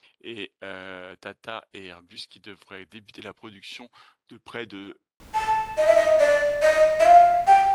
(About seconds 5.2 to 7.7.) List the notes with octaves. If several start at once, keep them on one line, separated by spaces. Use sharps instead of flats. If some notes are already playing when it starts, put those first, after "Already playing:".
A5
D#5
E5
D#5
D5
D#5
E5
F5
G5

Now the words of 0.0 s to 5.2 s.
et euh, Tata et Airbus qui devraient débuter la production de près de